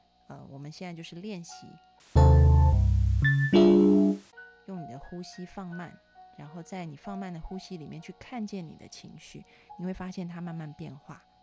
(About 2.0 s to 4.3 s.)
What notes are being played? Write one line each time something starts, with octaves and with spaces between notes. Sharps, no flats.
D#2 C3 A4 C5 A5
C2 G2
C#3 A6
G3 D4 F4 G#4 E5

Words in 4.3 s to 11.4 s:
用你的呼吸放慢，然后在你放慢的呼吸里面去看见你的情绪，你会发现它慢慢变化